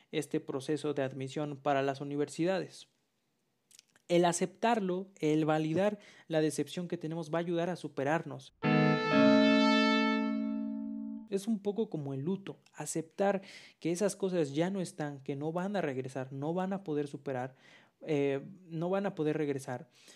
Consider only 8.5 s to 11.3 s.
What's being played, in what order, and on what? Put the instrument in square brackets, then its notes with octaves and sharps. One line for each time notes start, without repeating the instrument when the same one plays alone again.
[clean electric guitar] D#3 G#3 B3 [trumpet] A4
[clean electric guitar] A3 C#4 D#5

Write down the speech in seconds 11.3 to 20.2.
Es un poco como el luto, aceptar que esas cosas ya no están, que no van a regresar, no van a poder superar, eh, no van a poder regresar